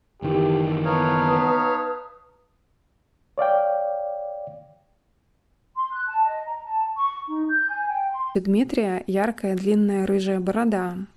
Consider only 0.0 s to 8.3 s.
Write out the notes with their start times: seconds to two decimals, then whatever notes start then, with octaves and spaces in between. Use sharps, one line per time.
0.22 F#1 D#3 E3 G4
0.85 B3 D#4 B4 C#5 F5 A5 D#6
3.38 C#5 D5 F5 G5
5.76 C6
5.92 F#6
6.06 A5
6.24 D#5
6.46 A#5
6.64 A5
6.97 C#6
7.27 D#4
7.49 G6
7.69 G#5
7.90 G5
8.11 C6